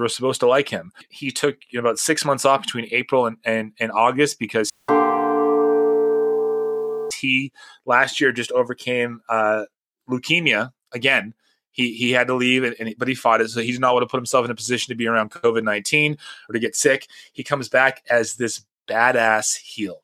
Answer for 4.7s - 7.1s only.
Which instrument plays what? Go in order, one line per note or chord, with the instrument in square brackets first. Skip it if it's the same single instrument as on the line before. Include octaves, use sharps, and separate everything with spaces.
[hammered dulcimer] D3 A#3 G4 C6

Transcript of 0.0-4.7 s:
We are supposed to like him. He took you know, about six months off between April and, and, and August because